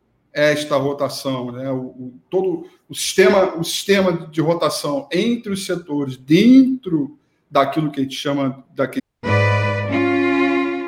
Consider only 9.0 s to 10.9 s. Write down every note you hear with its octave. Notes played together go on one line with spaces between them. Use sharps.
G#2 B4 D5
C#4 F4